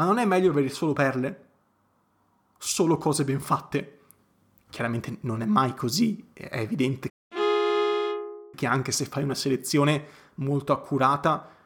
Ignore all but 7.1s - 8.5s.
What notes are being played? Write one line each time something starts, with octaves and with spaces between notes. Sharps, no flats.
F4 G#4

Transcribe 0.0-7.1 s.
non è meglio avere solo perle? Solo cose ben fatte? Chiaramente non è mai così. È evidente